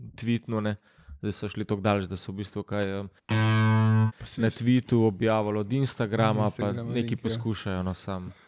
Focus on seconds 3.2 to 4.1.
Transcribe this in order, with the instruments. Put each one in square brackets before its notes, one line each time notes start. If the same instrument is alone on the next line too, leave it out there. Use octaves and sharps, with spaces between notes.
[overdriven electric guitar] A2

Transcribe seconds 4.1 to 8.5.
na Twittu objavili od Instagrama, Od Instagrama pa ja. poskušajo. No, sam.